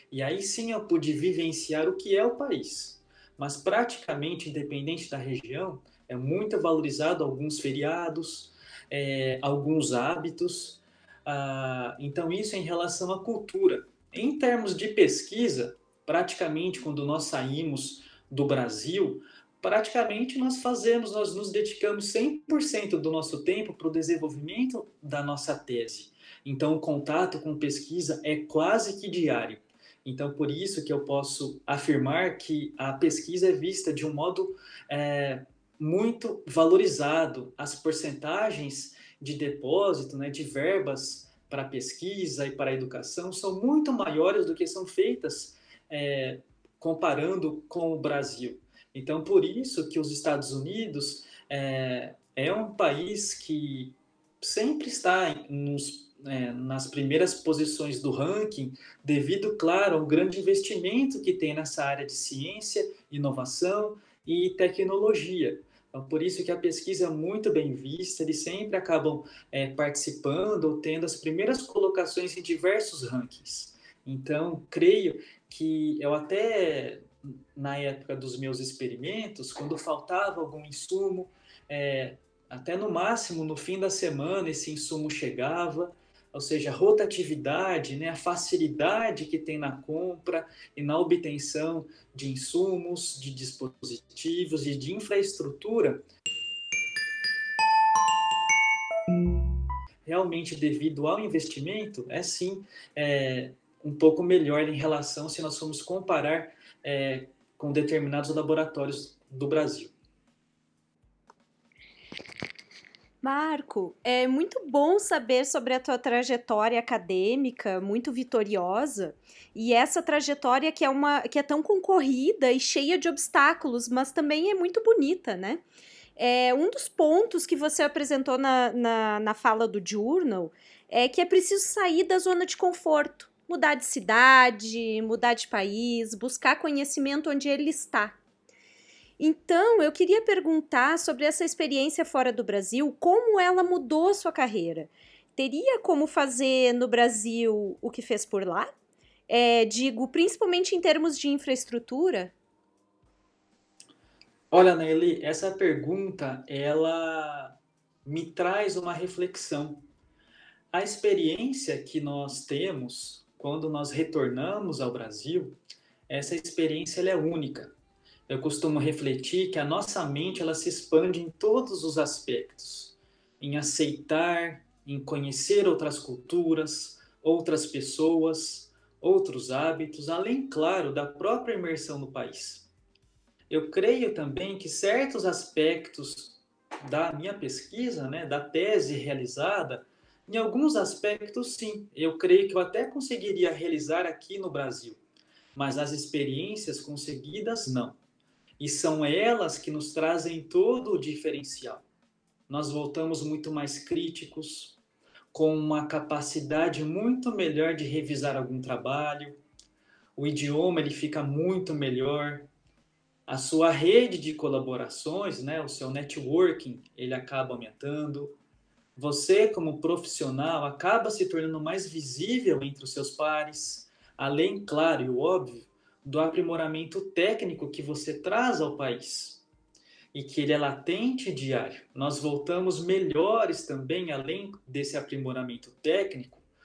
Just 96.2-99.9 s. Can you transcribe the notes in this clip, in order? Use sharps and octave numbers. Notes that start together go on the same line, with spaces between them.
F7
D7
A6
A6
A5
C6
F7
F7
C#7
E5
F3
C2
B5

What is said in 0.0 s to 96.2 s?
e aí sim eu pude vivenciar o que é o país. Mas praticamente, independente da região, é muito valorizado alguns feriados, é, alguns hábitos. Ah, então, isso em relação à cultura. Em termos de pesquisa, praticamente quando nós saímos do Brasil, praticamente nós fazemos, nós nos dedicamos 100% do nosso tempo para o desenvolvimento da nossa tese. Então, o contato com pesquisa é quase que diário. Então, por isso que eu posso afirmar que a pesquisa é vista de um modo é, muito valorizado. As porcentagens de depósito, né, de verbas para pesquisa e para educação são muito maiores do que são feitas é, comparando com o Brasil. Então, por isso que os Estados Unidos é, é um país que sempre está nos, é, nas primeiras posições do ranking, devido, claro, ao grande investimento que tem nessa área de ciência, inovação e tecnologia. Então, por isso que a pesquisa é muito bem vista, eles sempre acabam é, participando ou tendo as primeiras colocações em diversos rankings. Então, creio que eu até, na época dos meus experimentos, quando faltava algum insumo, é, até no máximo no fim da semana esse insumo chegava, ou seja, a rotatividade, né, a facilidade que tem na compra e na obtenção de insumos, de dispositivos e de infraestrutura,